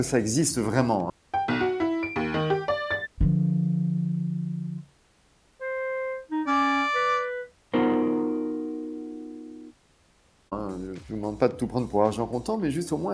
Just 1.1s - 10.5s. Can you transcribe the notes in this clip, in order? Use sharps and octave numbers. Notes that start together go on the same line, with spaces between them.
G5
B1
F#4
E4
D7
D#2
D#3
G4
D5
A6
D3 F3
C5
D#4
C#4 D5
B4
B3 D#4 F4 F#4 A#4 C5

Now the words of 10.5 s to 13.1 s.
Hein. Je ne vous demande pas de tout prendre pour argent comptant, mais juste au moins